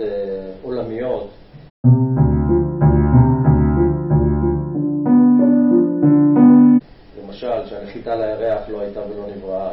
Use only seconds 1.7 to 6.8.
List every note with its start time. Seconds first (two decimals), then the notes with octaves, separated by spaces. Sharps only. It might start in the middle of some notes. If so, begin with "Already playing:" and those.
1.84 C3
2.16 D2
2.49 F3
2.81 D2
3.13 C3
3.44 D2
3.77 F3
4.10 D2
4.42 F3
4.75 D3
5.06 B3
5.39 D4
5.71 F3
6.02 D3
6.36 B3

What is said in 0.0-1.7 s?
אה, עולמיות,